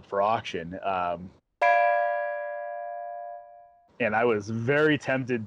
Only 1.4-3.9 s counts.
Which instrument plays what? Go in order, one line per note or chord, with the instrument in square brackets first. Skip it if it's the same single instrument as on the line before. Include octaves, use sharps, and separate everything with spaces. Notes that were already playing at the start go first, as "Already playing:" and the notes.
[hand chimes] D5 F5 B5 G#6 C7 D7